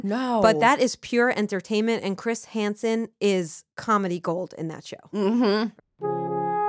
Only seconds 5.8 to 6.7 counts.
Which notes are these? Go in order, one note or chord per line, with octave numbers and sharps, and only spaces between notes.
C#3 F3 G#4
G#4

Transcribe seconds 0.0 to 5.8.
No. But that is pure entertainment and Chris Hansen is comedy gold in that show. mm-hmm.